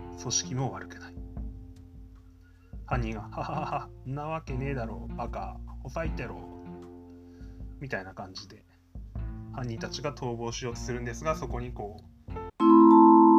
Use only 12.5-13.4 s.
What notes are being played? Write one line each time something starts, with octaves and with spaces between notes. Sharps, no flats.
A3 C4 E4 C6
B5
A#5
A5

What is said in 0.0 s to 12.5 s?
組織も悪くない。犯人が、はははは、んなわけねえだろう、バカ、ほさいてろ。みたいな感じで、犯人たちが逃亡しようとするんですが、そこにこう、